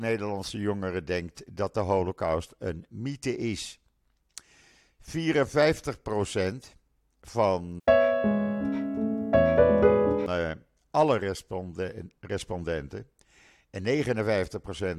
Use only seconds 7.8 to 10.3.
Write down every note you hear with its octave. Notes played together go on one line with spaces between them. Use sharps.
B3 C#5 E5
G#3
C#4
A3
E2 C#5 E5
B4 D5
G#3
G#4 B4
D4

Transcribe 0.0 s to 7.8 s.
Nederlandse jongeren denkt dat de Holocaust een mythe is. 54% van